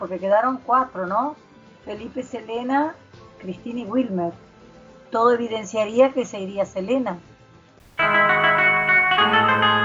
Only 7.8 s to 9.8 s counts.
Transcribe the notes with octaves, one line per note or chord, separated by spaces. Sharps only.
D#3 G#3 E4
E4
F#4
E4
F#4
F#4
F#4
A2 G#3 G#4
A4
C5
G#4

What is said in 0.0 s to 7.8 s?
Porque quedaron cuatro, ¿no? Felipe, Selena, Cristina y Wilmer. Todo evidenciaría que se iría Selena.